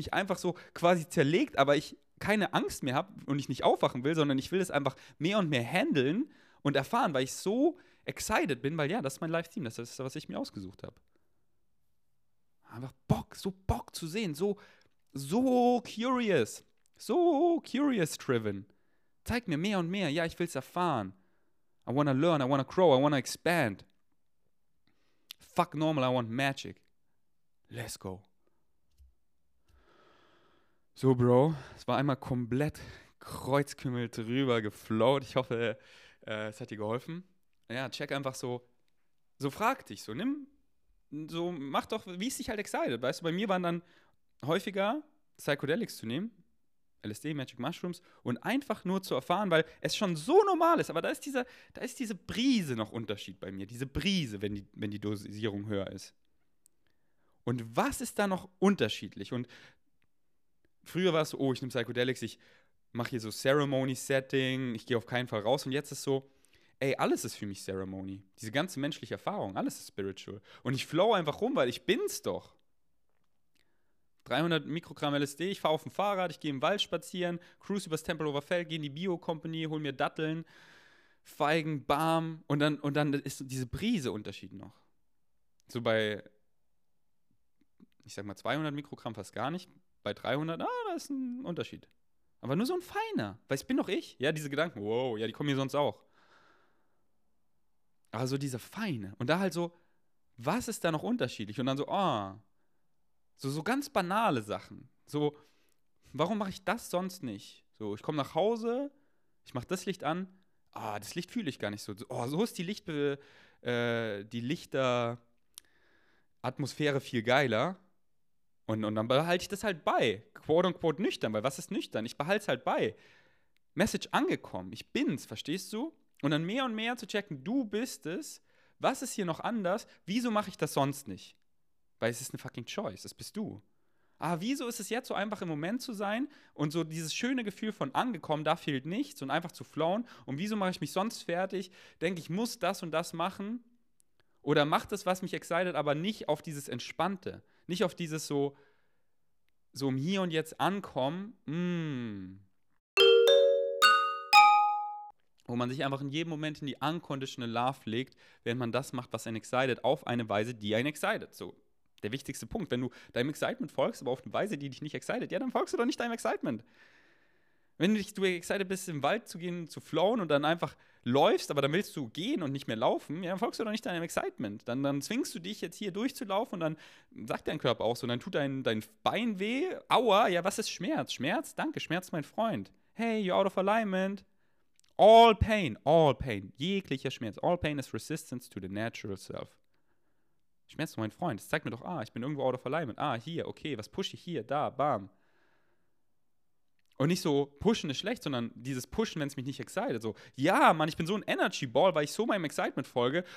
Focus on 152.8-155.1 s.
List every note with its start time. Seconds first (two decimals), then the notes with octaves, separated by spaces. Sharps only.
152.97 G4 A#4
153.28 C#5
153.82 D#6 F#6 F7
154.33 G#5 D#6 D7